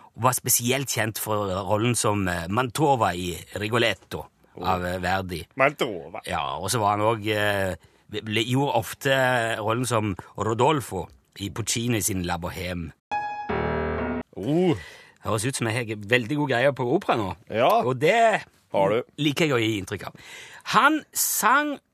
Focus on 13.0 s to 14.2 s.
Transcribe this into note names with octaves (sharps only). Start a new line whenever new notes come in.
G#5
D#1
B1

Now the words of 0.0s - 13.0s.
og var spesielt kjent for rollen som eh, Mantova i Rigoletto av eh, Verdi. Mantova. Ja, og så var han òg Gjorde ofte rollen som Rodolfo i Puccini sin La Bohème.